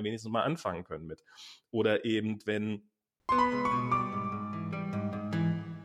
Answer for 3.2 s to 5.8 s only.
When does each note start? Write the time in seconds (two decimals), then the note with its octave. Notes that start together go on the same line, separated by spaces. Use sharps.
3.29 B3 C6
3.38 B5
3.52 C#2
3.65 C#6
3.72 B2
3.92 G3 D6
4.12 G#2
4.32 G#2
4.53 E3
4.73 G3
4.93 G#2
5.13 G#2
5.33 E3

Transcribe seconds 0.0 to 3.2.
ja wenigstens mal anfangen können mit. Oder eben, wenn